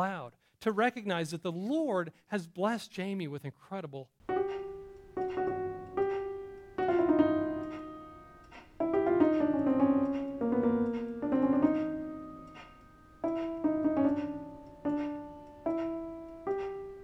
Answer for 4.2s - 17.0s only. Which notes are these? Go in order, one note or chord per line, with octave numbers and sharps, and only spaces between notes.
F#4
G4
F#4
F#4
F#4
G4
F#4
F4
E4
D#4
D#4
E4
G4
F4
D#4
D4
C#4
C4
C#4
A#3
B3
A#3
D4
C4
C#4
D4
D#4
E4
D#4
D#4
C#4
D4
D4
E4
G4